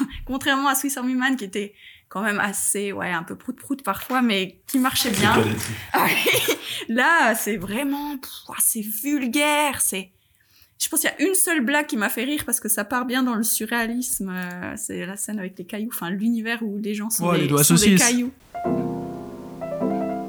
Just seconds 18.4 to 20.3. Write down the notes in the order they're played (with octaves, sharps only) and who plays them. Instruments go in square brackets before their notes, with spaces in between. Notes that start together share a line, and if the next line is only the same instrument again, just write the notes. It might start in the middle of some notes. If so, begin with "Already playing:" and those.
[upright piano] F5
[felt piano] E2 C3 G3 A#3 F4 [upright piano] E5
[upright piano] F5
E5
D5
[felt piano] G3 C4 E4 A4 C5 [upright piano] E5
[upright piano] F5
E5
F5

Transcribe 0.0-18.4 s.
contrairement à Swiss Army Man qui était quand même assez, ouais, un peu prout prout parfois, mais qui marchait bien. Ah. Là, c'est vraiment, c'est vulgaire, c'est. Je pense qu'il y a une seule blague qui m'a fait rire parce que ça part bien dans le surréalisme. euh, c'est la scène avec les cailloux, enfin l'univers où les gens sont, Ouais, des, les sont des cailloux.